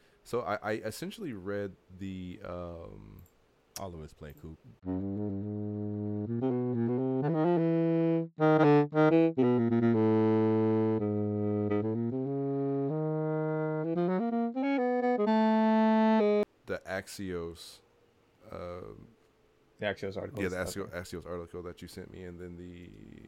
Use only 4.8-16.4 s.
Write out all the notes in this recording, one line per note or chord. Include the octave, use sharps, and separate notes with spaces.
F#2
G2
G#2
G2
G#2
A#2
C3
B2
A#2
B2
C3
D3
E3
D#3
F3
E3
D#3
D#3
D3
D#3
E3
C3
B2
A#2
A#2
A#2
A2
G#2
G#2
A2
A#2
C3
C#3
D#3
E3
F3
F#3
A#3
A#3
C4
C#4
B3
B3
G#3
A3
G#3